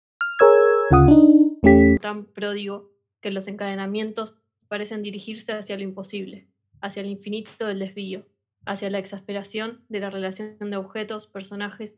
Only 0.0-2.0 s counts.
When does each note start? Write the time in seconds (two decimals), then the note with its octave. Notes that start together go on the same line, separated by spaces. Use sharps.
0.21 F6
0.39 G#4 A#4 C#5 E6 G#6
0.91 D2 C#3 F4 F#5 D#6
1.08 D4 D#4
1.63 E2 A3 C#4 G4 B6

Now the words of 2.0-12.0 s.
tan pródigo que los encadenamientos parecen dirigirse hacia lo imposible, hacia el infinito del desvío, hacia la exasperación de la relación de objetos, personajes